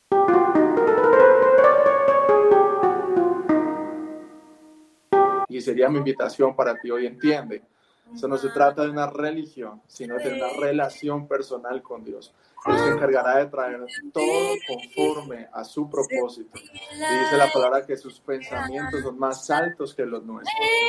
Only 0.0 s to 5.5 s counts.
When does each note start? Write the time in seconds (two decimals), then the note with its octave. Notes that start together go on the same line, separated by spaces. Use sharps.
0.12 G4
0.28 F4
0.33 F#4
0.55 D#4
0.77 A#4
0.87 A4
0.98 B4
1.04 A#4
1.13 C5
1.20 B4
1.42 C5
1.58 C#5
1.64 D5
1.86 C#5
2.08 C#5
2.29 G#4
2.51 G4
2.83 F#4
3.16 F4
3.49 D#4
5.13 G4